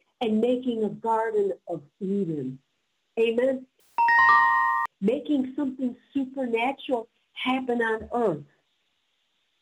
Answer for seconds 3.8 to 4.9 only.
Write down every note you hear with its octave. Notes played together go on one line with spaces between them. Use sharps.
A#5
A#6
C6
D6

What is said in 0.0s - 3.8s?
and making a garden of Eden. Amen.